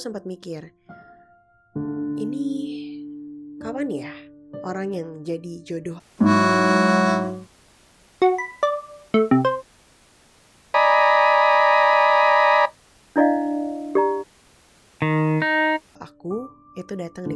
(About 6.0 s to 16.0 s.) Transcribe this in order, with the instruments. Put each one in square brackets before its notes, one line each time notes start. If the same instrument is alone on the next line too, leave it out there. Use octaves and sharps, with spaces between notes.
[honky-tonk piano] G#2 [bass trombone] F#3 [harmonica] E4 F#4
[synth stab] F#4
B5
D5
A3
C3
C5
[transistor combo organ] D5 D#5 G#5 A#5 B5
[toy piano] D4 E4 D5 D#5 F5
G4 D5 A#5
[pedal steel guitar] D#3
D#4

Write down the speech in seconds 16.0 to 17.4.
aku itu datang di